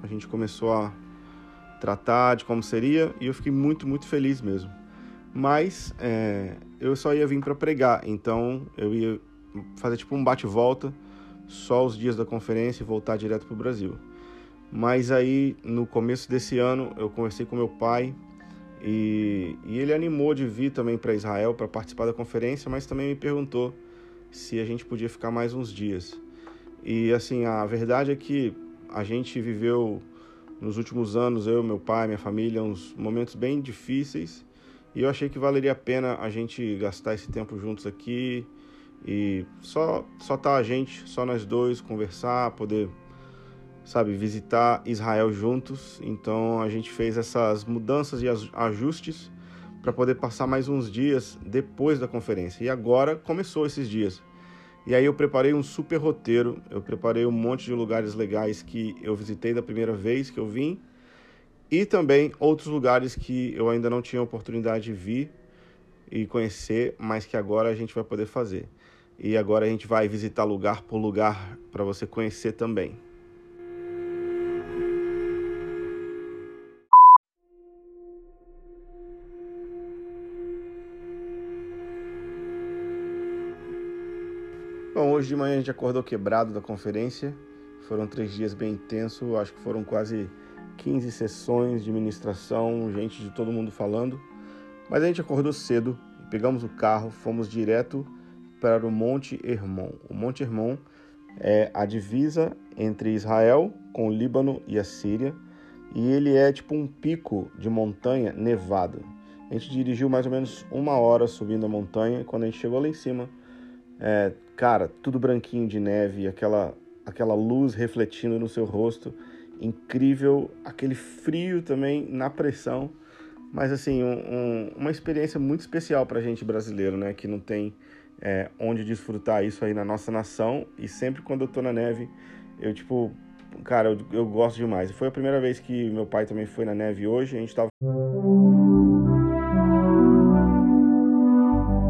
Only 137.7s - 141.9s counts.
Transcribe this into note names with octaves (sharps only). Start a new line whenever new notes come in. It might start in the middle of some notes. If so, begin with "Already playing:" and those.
C3
C3
G3
C3
D4
G3
C2
C2
E4
E4
E4
F#3
E4
F#3
B3
F#3
D4
B3
D4
D4
B3
D4
B3
D4
G1
G3